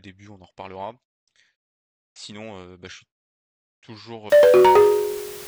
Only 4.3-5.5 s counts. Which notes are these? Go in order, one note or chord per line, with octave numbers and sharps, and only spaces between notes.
D5
B4
F#4
A#5
G#4